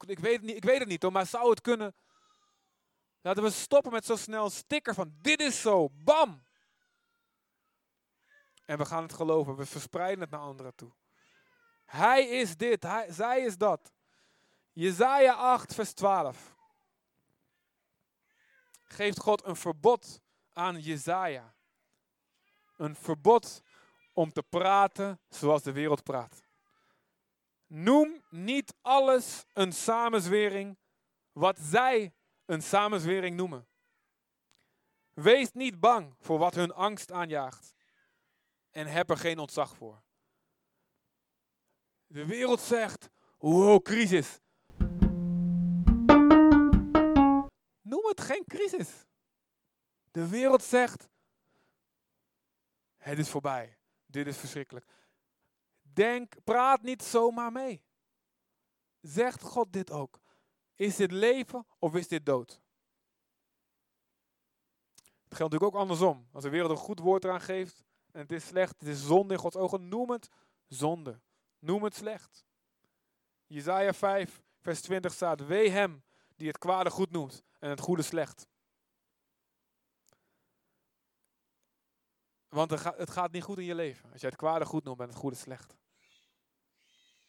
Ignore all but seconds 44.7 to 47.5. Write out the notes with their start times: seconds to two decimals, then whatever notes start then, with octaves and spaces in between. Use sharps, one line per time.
44.80 F3
45.02 F3
45.87 A#3
46.09 D4
46.30 D#4
46.51 D4
46.73 D4
46.95 D#4
47.16 C#4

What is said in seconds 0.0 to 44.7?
Ik weet het niet, ik weet het niet hoor, maar zou het kunnen? Laten we stoppen met zo snel sticker van dit is zo. Bam! En we gaan het geloven. We verspreiden het naar anderen toe. Hij is dit, hij, zij is dat. Jezaja 8, vers 12. Geeft God een verbod aan Jezaja. Een verbod om te praten zoals de wereld praat. Noem niet alles een samenzwering wat zij een samenzwering noemen. Wees niet bang voor wat hun angst aanjaagt en heb er geen ontzag voor. De wereld zegt, wow, crisis.